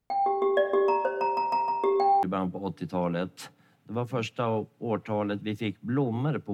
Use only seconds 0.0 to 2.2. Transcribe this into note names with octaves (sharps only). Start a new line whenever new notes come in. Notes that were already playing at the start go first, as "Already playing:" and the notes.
G5
G4
G4
D5
G4
A#5
C5
A#5
A#5
A#5
A#5
G4
G5